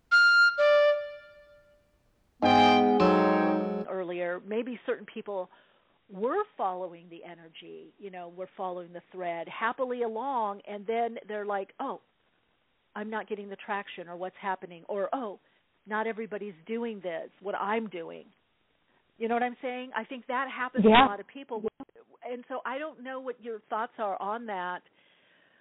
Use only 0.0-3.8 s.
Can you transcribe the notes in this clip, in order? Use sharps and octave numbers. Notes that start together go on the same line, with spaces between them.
F6
D5
G#2 B3 G#4 C5 G5
F#3 D#4 A4 C5 C#5 G5 C6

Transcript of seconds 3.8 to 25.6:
earlier, maybe certain people were following the energy. You know, were following the thread happily along, and then they're like, "Oh, I'm not getting the traction, or what's happening, or oh, not everybody's doing this. What I'm doing." You know what I'm saying? I think that happens to a lot of people, and so I don't know what your thoughts are on that